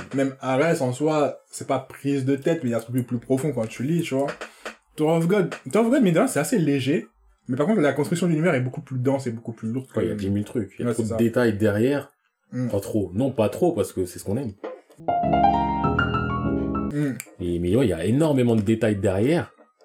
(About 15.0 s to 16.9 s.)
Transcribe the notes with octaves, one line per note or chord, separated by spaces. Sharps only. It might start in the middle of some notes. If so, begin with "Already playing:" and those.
Already playing: E3
F5
C#2 C#3 E3 E5
F5
G5
A#5
A#5
E1 E2 C#3 E6
F6
E6
C#6
C#2 C#3 E3 G3 C#4
E6